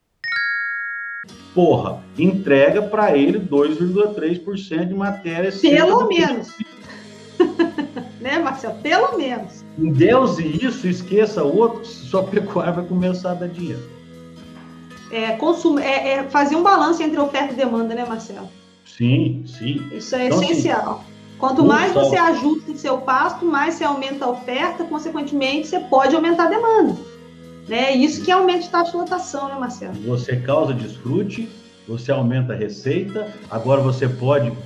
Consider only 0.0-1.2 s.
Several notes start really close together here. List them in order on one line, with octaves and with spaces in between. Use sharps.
A#6 C#7 F6 G#6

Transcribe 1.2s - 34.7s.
porra, entrega para ele 2,3% de matéria seca. Pelo menos. Né, Marcelo? Pelo menos. Deus e isso, esqueça outro, sua pecuária vai começar a dar dinheiro. É, consum... é, é fazer um balanço entre oferta e demanda, né, Marcelo? Sim, sim. Isso é então, assim, essencial. Assim, Quanto mais você ajusta o seu pasto, mais você aumenta a oferta, consequentemente, você pode aumentar a demanda. Né? Isso que aumenta a taxa de lotação, né, Marcelo? Você causa desfrute, você aumenta a receita, agora você pode